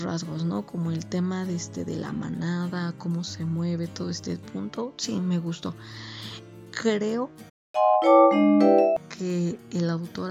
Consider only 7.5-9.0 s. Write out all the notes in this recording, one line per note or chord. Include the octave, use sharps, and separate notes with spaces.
D#5 F#5 G#5 C6
E4 B4 C#5 G5 A5 D6
G#3 D4 D#5
E4 G4 B4 D5 E5 G5
E5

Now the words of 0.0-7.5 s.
rasgos, ¿no? Como el tema de, este, de la manada, cómo se mueve todo este punto, sí, me gustó. Creo